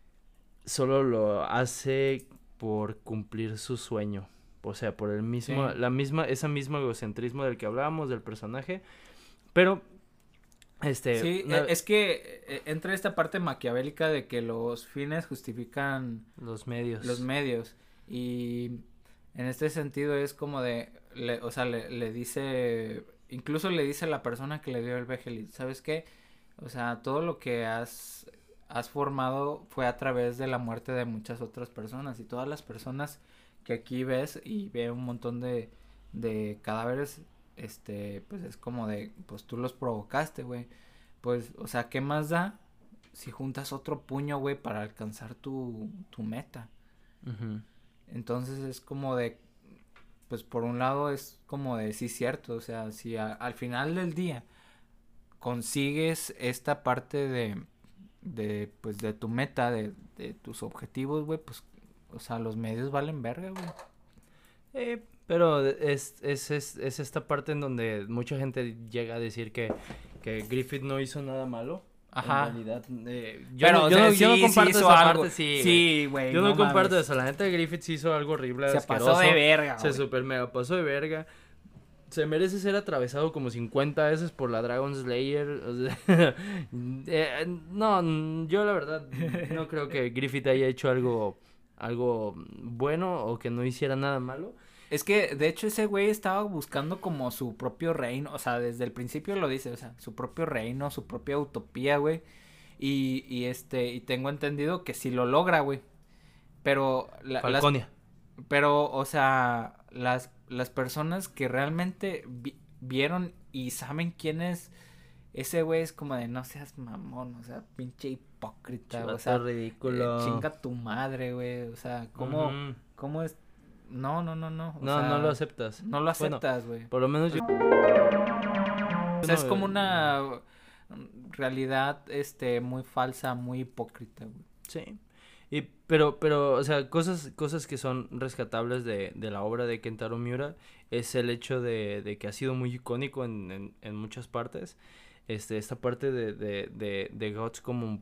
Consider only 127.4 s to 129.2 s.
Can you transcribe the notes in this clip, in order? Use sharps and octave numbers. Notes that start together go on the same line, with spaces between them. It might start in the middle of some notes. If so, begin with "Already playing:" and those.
Already playing: A#3
G4
A#4
C5
A#3 D#5
G#3 D5
G#3
A#3
G#3
G3
G#3
G#3
F3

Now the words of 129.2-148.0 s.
o sea, no- es como una realidad, este, muy falsa, muy hipócrita, güey. Sí. Y, pero, pero, o sea, cosas, cosas que son rescatables de, de la obra de Kentaro Miura es el hecho de, de que ha sido muy icónico en, en, en muchas partes. Este, esta parte de, de, de, de Guts como un